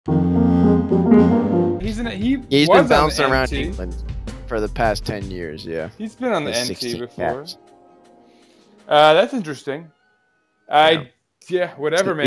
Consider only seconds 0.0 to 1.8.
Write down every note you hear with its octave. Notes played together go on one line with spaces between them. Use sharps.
F2 D#3
A#3
G#3
F2 G3
A#3
G#3
F2
G2 A#3
F3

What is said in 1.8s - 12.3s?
He's in. He Yeah, he's was been bouncing around NT. England for the past 10 years. Yeah. He's been on the With NT before. Uh, that's interesting. I Yeah. yeah, whatever, man.